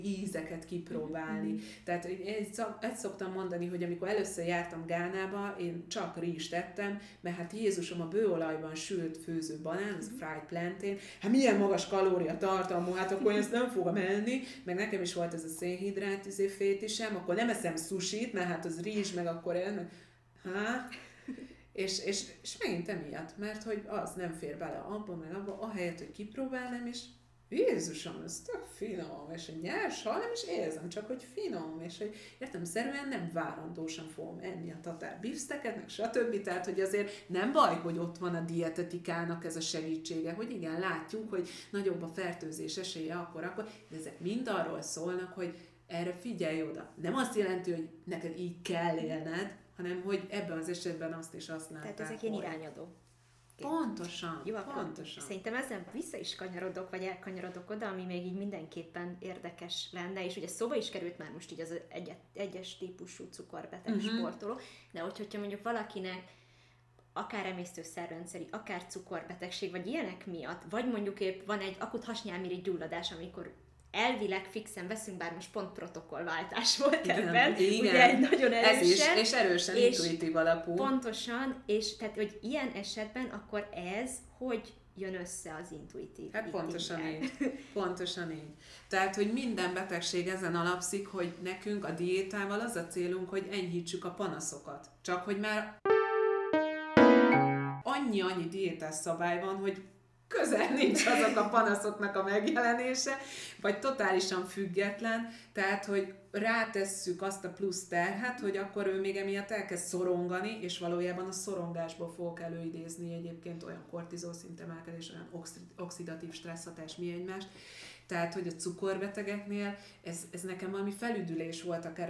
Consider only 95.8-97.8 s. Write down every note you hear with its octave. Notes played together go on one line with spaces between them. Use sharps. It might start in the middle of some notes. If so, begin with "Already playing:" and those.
G4 A4
D#4
A#3 B3 C#4 D#4 E4 B4
C#3 G5 C#7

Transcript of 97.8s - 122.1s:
annyi-annyi diétás szabály van, hogy közel nincs azok a panaszoknak a megjelenése, vagy totálisan független, tehát, hogy rátesszük azt a plusz terhet, hogy akkor ő még emiatt elkezd szorongani, és valójában a szorongásból fogok előidézni egyébként olyan kortizol szintemelkedés, olyan oxidatív stresszhatás, mi egymást, tehát, hogy a cukorbetegeknél ez, ez nekem valami felüdülés volt akár